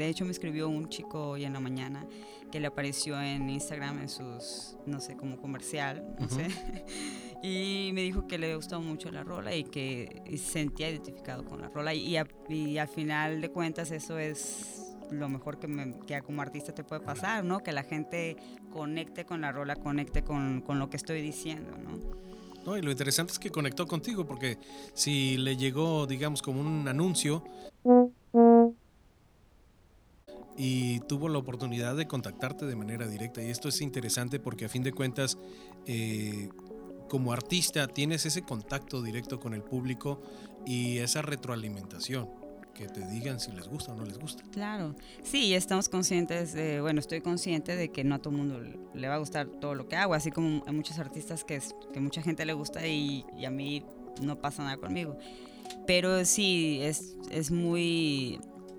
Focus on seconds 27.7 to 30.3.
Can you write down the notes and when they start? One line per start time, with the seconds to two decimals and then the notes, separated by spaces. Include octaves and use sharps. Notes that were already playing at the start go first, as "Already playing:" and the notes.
27.86 B3
28.35 A#3